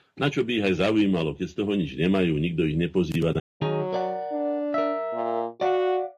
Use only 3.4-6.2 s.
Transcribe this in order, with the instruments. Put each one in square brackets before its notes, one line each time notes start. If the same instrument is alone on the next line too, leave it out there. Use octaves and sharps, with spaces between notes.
[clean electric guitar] D#3 D#4 G#4 [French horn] F#3
[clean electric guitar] A#4 D5 F#5
[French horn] D4
[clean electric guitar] A#4 E5
[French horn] A#2
[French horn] F#4 [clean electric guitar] D5 F5 F#5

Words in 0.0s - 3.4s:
Na čo by ich aj zaujímalo, keď z toho nič nemajú, nikto ich nepozýva na